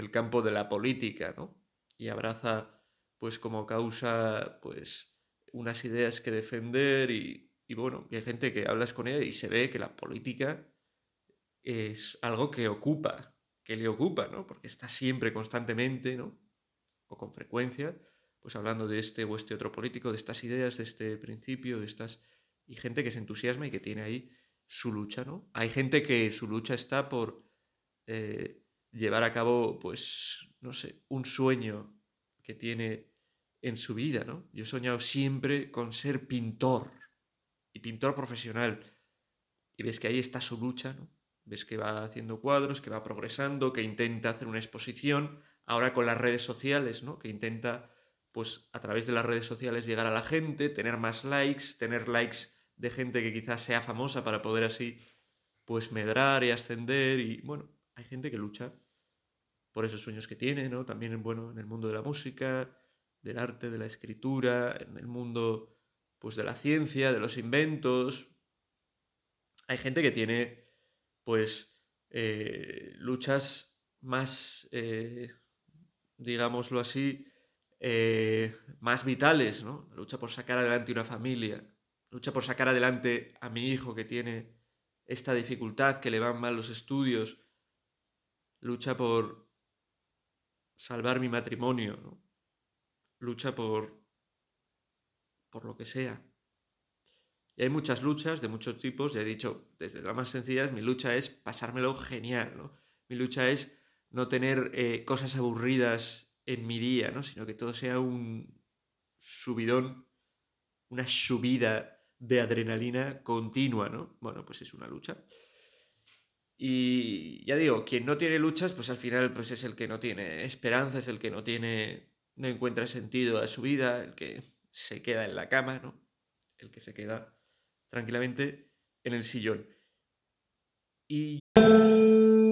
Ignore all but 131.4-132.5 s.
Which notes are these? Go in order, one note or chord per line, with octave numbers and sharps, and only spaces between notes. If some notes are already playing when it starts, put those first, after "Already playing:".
A3